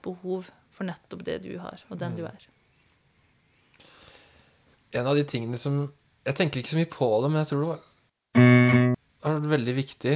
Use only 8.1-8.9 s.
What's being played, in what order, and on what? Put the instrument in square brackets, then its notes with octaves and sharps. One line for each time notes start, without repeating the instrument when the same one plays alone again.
[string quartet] B2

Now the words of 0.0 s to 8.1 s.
behov for nettopp det du har, og den du er. En av de tingene som Jeg tenker ikke så mye på det, men jeg tror det